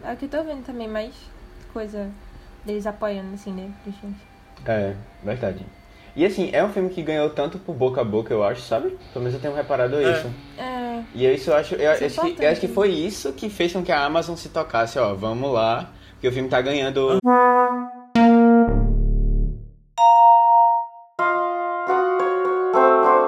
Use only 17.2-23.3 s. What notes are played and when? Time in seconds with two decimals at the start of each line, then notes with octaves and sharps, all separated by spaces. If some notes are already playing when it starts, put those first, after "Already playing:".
17.24 B3
18.15 A#3
18.68 D1
19.98 F5 A#5
21.19 F4 D#5 F5
21.87 F4 F#4 F#5 D#6
22.19 C#5
22.45 C#5
22.73 A3 C4 C5
23.03 D4 F#4 C5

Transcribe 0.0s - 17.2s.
É o que eu tô vendo também, mais coisa deles apoiando, assim, né? Filmes. É, verdade. E assim, é um filme que ganhou tanto por boca a boca, eu acho, sabe? Pelo menos eu tenho reparado É. isso. É, E isso eu acho, eu, é acho que, eu acho que foi isso que fez com que a Amazon se tocasse, ó, vamos lá, porque o filme tá ganhando,